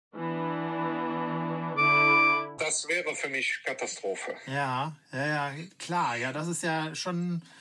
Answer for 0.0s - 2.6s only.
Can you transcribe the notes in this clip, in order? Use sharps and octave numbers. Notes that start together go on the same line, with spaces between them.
E3 B3 D4
D3 E4 D6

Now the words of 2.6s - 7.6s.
Das wäre für mich Katastrophe. Ja, ja, ja, klar, ja, das ist ja schon,